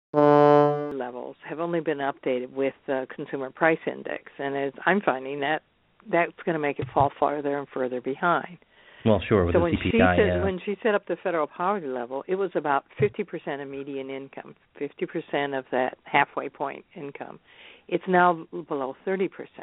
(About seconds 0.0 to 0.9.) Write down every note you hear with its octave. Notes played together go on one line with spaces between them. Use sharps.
D3